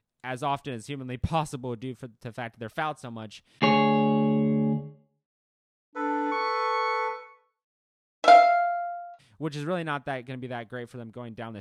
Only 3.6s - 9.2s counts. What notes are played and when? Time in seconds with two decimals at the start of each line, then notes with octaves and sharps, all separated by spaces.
3.62 D2 G#4 C#5
5.95 D4 A4 B4
6.32 C#6
8.24 E5 F5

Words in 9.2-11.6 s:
which is really not that going to be that great for them going down the